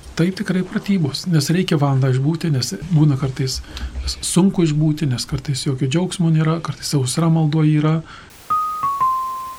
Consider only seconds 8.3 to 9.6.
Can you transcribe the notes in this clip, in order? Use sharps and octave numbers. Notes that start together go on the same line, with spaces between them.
D#6
C#6
C6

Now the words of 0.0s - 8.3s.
taip tikrai pratybos, nes reikia valandą išbūti, nes būna kartais sunku išbūti, nes kartais jokio džiaugsmo nėra, kartais sausra maldo yra,